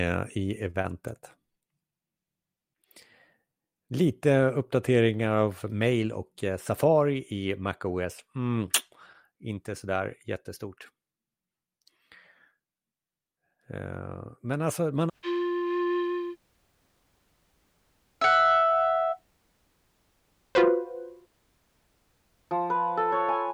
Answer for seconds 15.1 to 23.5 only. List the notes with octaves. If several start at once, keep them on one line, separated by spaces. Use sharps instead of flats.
F4
E5 F#5
F4 F#4 B4 C5
F3
B4
A4
C#5
G#5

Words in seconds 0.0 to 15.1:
i eventet. Lite uppdateringar av mail och eh, Safari i MacOS. Mm, inte sådär jättestort. Eh, men alltså man